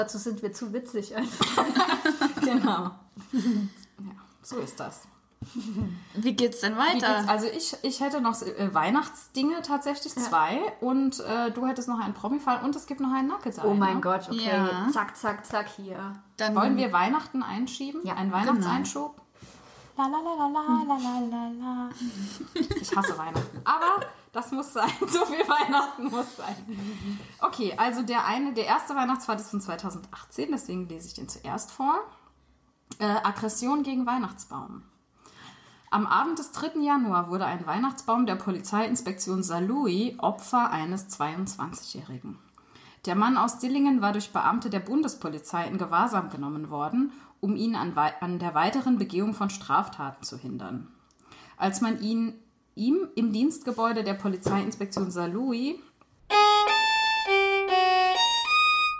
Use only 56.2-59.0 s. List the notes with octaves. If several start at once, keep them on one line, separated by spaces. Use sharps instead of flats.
G#4
A5
G4
F#4
A#5
D#6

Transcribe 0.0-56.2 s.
Dazu sind wir zu witzig einfach. Genau. Ja, so ist das. Wie geht's denn weiter? Geht's? Also ich, ich hätte noch äh, Weihnachtsdinge tatsächlich zwei und äh, du hättest noch einen Promi-Fall und es gibt noch einen Nuggets. Oh mein ne? Gott, okay. Ja. Zack, zack, zack hier. Dann Wollen wir Weihnachten einschieben? Ja, einen genau. Weihnachtseinschub? Genau. La, la, la, ich hasse Weihnachten. Aber das muss sein. So viel Weihnachten muss sein. Okay, also der eine, der erste Weihnachtsfall ist von 2018, deswegen lese ich den zuerst vor. Äh, Aggression gegen Weihnachtsbaum. Am Abend des 3. Januar wurde ein Weihnachtsbaum der Polizeiinspektion Saarlouis Opfer eines 22-Jährigen. Der Mann aus Dillingen war durch Beamte der Bundespolizei in Gewahrsam genommen worden, um ihn an, an der weiteren Begehung von Straftaten zu hindern. Als man ihn ihm im Dienstgebäude der Polizeiinspektion Saarlouis